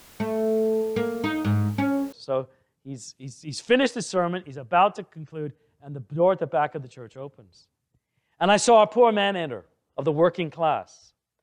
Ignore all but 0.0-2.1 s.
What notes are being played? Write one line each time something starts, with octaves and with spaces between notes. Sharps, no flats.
A3
A#3
D#4
G#2
C#4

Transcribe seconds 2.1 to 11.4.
So He's, he's, he's finished his sermon, he's about to conclude, and the door at the back of the church opens. And I saw a poor man enter of the working class.